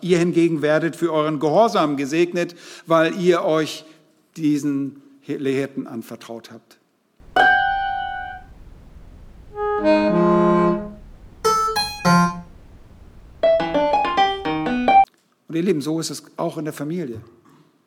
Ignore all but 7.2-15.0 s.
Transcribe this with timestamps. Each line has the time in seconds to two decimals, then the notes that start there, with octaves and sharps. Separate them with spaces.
7.36 F#5 G5
9.53 G#4
9.81 G#3 D#4
10.10 F3
11.45 A4
11.76 G#5
12.05 F3
13.43 E5
13.60 E3
13.74 D4
13.93 G#5
14.05 F4
14.17 G4
14.45 D#3
14.66 B3
14.88 G5